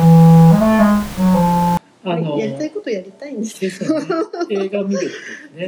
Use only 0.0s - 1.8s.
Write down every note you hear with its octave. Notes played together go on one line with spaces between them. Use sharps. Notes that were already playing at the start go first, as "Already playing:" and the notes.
Already playing: E3
G#3
A3
G#3
F#3
F3